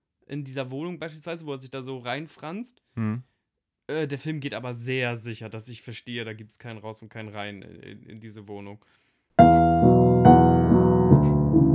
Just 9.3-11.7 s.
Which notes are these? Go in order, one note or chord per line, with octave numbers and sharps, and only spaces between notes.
E2 F5
B2 F#3
E2 F#5
B2 F#3
D2
C#3 E3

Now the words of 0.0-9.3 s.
In dieser Wohnung beispielsweise, wo er sich da so reinfranst. Hm, Äh, der Film geht aber sehr sicher, dass ich verstehe, da gibt es keinen raus und keinen rein in, in diese Wohnung.